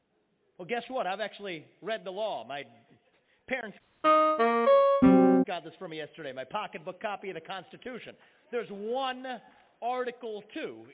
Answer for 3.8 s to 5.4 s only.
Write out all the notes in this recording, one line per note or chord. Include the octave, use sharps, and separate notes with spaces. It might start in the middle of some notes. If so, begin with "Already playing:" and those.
D#4
A#3
C#5
F#3 G3 C4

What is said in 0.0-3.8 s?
Well, guess what? I've actually read the law. My parents